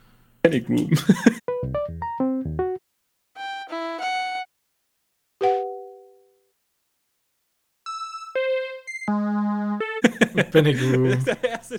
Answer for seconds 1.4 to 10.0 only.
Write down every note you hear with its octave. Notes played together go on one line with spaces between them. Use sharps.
B4
C2
D5
E2
A#5
C4
D#2
F#4
G5
E4
F#5
G4 B4 F#5
E6
C5
C7
G#3
A4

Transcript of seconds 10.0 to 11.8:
Panic Room. Das ist der erste,